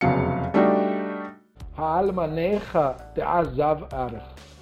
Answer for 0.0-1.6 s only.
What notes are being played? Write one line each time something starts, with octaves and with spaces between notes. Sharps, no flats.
F1 E2 C#3 F#3 F5 C#7
G3 A3 D4 D#4 F#4 G4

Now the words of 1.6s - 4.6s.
Haalmanecha Teazav Arach.